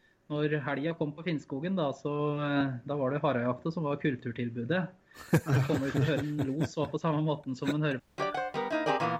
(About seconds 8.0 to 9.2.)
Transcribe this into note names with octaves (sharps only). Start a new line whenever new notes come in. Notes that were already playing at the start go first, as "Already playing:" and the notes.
F#3 G4 C#5 D5
C5 F#5
G3 B3 A#4
A#3 D#4 E4
C4 D#4 G4 G#4 A#4 D5
A#2 E3 A#3 B3 F4